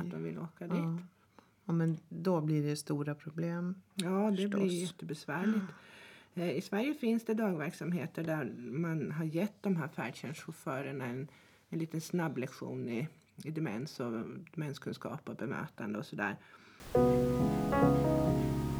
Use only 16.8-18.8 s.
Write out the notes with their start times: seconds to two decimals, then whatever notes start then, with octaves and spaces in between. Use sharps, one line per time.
16.95 C#2 B2 F#3 B3
17.39 C#2 C#3 E3 G#3
17.72 C#4
17.82 C#2 C#3 E3 B3
18.04 D#4
18.25 C#2 B2 G#3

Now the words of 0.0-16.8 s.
att de vill åka dit. Ja. ja. men då blir det stora problem. Ja, det förstås. blir jättebesvärligt. Eh, I Sverige finns det dagverksamheter där man har gett de här färdtjänstchaufförerna en, en liten snabblektion i, i demens och demenskunskap och bemötande och sådär.